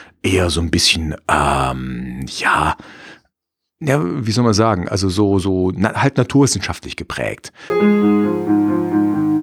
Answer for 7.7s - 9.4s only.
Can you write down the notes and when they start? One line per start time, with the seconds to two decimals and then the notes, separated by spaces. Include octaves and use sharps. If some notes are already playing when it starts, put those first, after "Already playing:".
Already playing: F3 G#4
7.80 G#3
8.01 G#2
8.24 F3
8.47 G#2
8.68 F3
8.91 G#2
9.13 D#3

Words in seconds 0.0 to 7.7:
eher so ein bisschen, ähm, ja, ja, wie soll man sagen, also so, so na, halt naturwissenschaftlich geprägt.